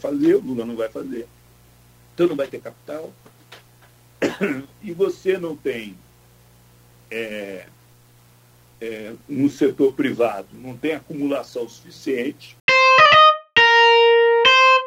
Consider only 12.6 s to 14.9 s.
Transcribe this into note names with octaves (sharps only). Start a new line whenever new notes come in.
C5
D#5
D5
D#5
A#4
C5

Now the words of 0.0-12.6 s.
fazer, o Lula não vai fazer. Então não vai ter capital. E você não tem é, é, no setor privado, não tem acumulação suficiente